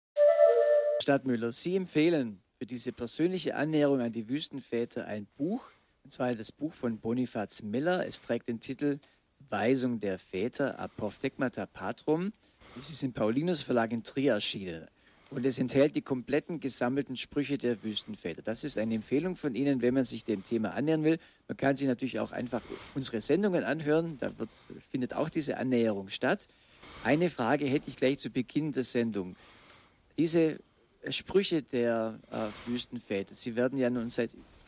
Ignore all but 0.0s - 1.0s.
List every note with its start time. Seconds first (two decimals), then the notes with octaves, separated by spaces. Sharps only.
0.17 D5
0.27 E5
0.38 D5
0.48 A#4
0.58 D5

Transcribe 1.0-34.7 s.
Stadtmüller, Sie empfehlen für diese persönliche Annäherung an die Wüstenväter ein Buch, und zwar das Buch von Bonifaz Miller. Es trägt den Titel Weisung der Väter, Apophthegmata Patrum. Es ist im Paulinus Verlag in Trier erschienen. Und es enthält die kompletten gesammelten Sprüche der Wüstenväter. Das ist eine Empfehlung von Ihnen, wenn man sich dem Thema annähern will. Man kann sich natürlich auch einfach unsere Sendungen anhören. Da findet auch diese Annäherung statt. Eine Frage hätte ich gleich zu Beginn der Sendung. Diese Sprüche der äh, Wüstenväter, sie werden ja nun seit